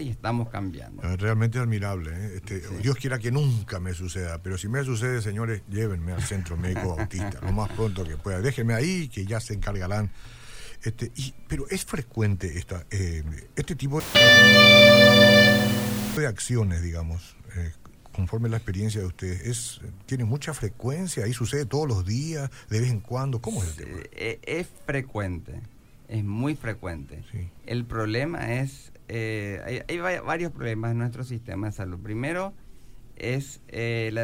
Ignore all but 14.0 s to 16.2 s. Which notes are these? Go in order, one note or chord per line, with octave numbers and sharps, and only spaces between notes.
G#2 B2 B3 D5